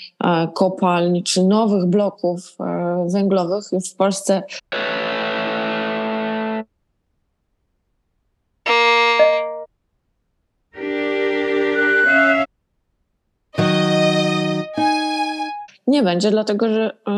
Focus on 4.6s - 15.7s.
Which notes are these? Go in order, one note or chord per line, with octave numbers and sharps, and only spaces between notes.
A3 B4 C#5
A#3
D#5
D4 G4 A#4
F#6
C#4 E5 F5
D#3 F#3 D#5
D#4 G#5